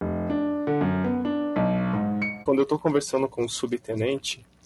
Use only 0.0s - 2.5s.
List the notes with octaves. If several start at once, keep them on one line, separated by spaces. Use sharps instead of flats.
F1
D4
D3
F#2
B3
D4
B1
G#2
C#7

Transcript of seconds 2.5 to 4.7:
quando eu tô conversando com o subtenente,